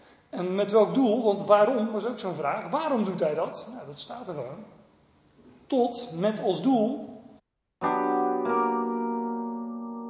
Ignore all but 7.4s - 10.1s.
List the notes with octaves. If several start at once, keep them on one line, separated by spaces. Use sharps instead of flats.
F#3 B3 D4 G4
A#3 A#4